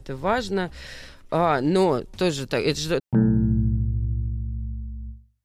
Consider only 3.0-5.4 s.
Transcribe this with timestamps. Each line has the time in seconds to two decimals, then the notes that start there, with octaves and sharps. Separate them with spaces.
3.13 B1 A2